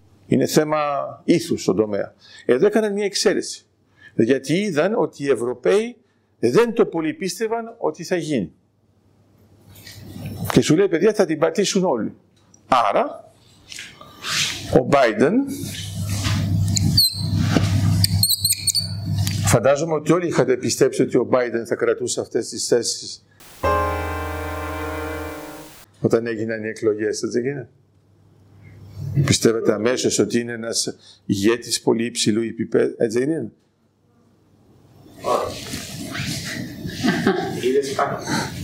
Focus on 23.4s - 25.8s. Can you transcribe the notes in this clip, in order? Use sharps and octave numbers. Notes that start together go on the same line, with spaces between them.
E2 D3 D#3 G#4 C5 D5 C6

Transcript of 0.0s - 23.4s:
Είναι θέμα ήθους στον τομέα. Εδώ έκαναν μια εξαίρεση. Γιατί είδαν ότι οι Ευρωπαίοι δεν το πολύ πίστευαν ότι θα γίνει. Και σου λέει, παιδιά, θα την πατήσουν όλοι. Άρα, ο Biden, φαντάζομαι ότι όλοι είχατε πιστέψει ότι ο Biden θα κρατούσε αυτές τις θέσεις